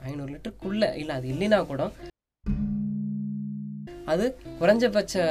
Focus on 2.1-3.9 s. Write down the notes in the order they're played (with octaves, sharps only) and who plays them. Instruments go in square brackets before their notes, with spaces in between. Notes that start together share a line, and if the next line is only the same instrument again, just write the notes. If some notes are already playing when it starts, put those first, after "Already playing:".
[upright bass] D3 G#3